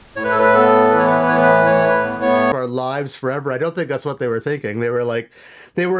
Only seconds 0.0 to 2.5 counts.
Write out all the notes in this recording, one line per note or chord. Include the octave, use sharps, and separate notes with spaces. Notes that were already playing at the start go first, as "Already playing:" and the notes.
A2 C#5
B4
A4
B4
B3 A4
E3 B4
C#5
B4
C#5
B4
A2 C#5
B4
A2 C#5
B4
B3
C#5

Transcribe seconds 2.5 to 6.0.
our lives forever. I don't think that's what they were thinking. They were like they were